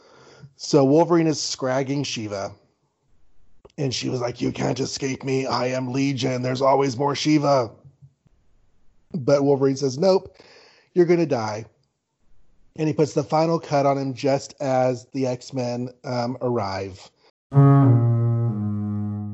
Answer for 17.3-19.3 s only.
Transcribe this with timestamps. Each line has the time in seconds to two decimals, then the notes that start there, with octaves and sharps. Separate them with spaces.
17.53 C#3
17.85 A#2
18.48 G#2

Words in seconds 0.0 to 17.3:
So Wolverine is scragging Shiva. And she was like, You can't escape me. I am Legion. There's always more Shiva. But Wolverine says, Nope, you're going to die and he puts the final cut on him just as the X-Men um, arrive.